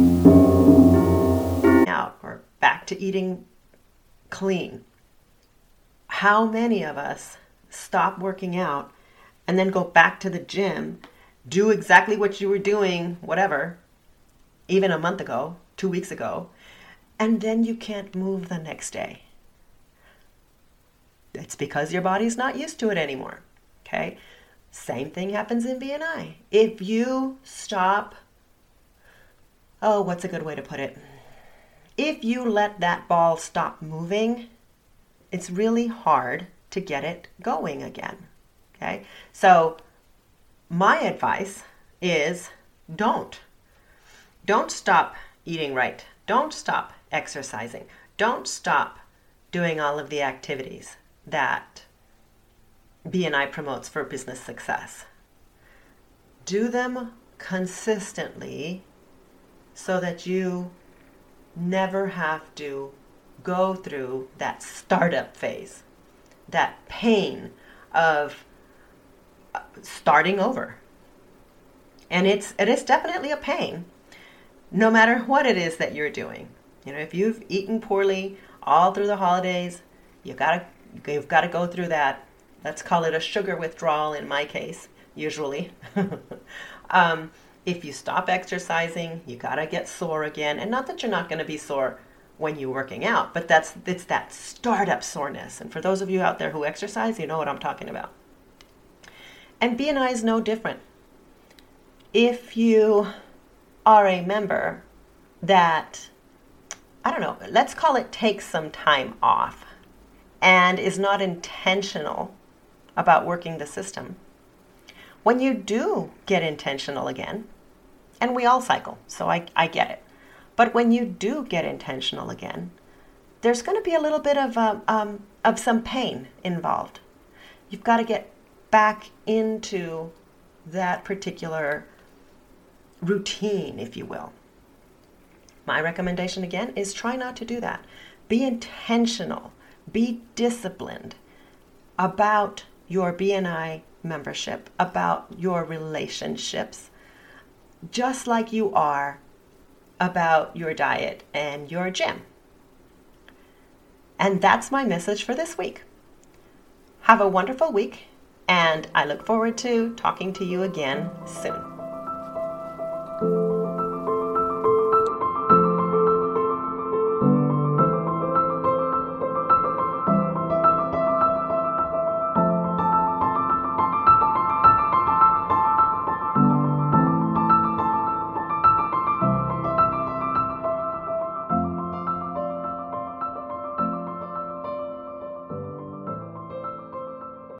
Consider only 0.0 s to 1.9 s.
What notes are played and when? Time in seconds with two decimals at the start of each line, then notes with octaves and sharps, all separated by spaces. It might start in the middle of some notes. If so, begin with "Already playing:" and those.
Already playing: F2
0.24 F#2 G4 C5 D#5
0.60 F2
0.68 F#2
0.75 F2
0.94 C4 E4 G4
1.64 C4 E4 G4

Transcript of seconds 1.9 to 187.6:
out or back to eating clean. How many of us stop working out and then go back to the gym, do exactly what you were doing, whatever, even a month ago, two weeks ago, and then you can't move the next day? It's because your body's not used to it anymore. Okay? Same thing happens in BNI. If you stop, oh, what's a good way to put it? If you let that ball stop moving, it's really hard to get it going again. Okay? So, my advice is don't. Don't stop eating right. Don't stop exercising. Don't stop doing all of the activities that BNI promotes for business success. Do them consistently so that you never have to go through that startup phase, that pain of uh, starting over. And it's it is definitely a pain no matter what it is that you're doing. You know, if you've eaten poorly all through the holidays, you got to you've got to go through that. Let's call it a sugar withdrawal in my case, usually. um, if you stop exercising, you got to get sore again. And not that you're not going to be sore when you're working out, but that's it's that startup soreness. And for those of you out there who exercise, you know what I'm talking about. And BNI is no different. If you are a member that I don't know, let's call it takes some time off and is not intentional about working the system, when you do get intentional again, and we all cycle, so I, I get it, but when you do get intentional again, there's going to be a little bit of, um, um, of some pain involved. You've got to get back into that particular routine, if you will. My recommendation again is try not to do that. Be intentional be disciplined about your BNI membership, about your relationships, just like you are about your diet and your gym. And that's my message for this week. Have a wonderful week, and I look forward to talking to you again soon.